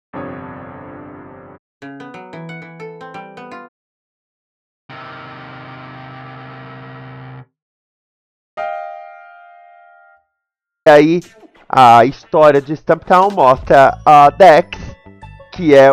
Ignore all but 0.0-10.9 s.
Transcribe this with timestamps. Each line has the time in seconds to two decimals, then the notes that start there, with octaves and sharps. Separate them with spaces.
0.13 G1 F2 C3 D4 C#5 D#6
1.82 C#3
2.00 B3
2.14 F#3
2.33 E3
2.49 F#5
2.62 E3
2.80 A4
3.01 C4
3.14 G3
3.37 B3
3.51 F4
4.90 C3 D#3
8.57 D#5 F5 G5